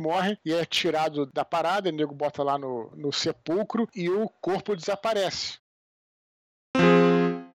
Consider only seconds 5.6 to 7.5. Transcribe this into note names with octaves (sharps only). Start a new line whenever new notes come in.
F3 C4 G#4